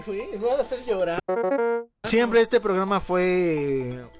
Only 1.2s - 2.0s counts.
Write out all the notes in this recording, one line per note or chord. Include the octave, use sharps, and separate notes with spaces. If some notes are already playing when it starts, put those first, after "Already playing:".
F#3
A#3
F#3
C#4
A#3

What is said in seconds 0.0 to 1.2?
Ay, voy a hacer llorar.